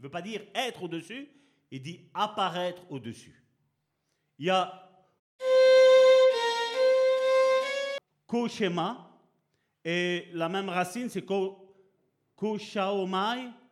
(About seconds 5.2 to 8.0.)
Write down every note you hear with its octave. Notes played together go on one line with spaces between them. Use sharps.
C5
A#4
C5
C5
C#5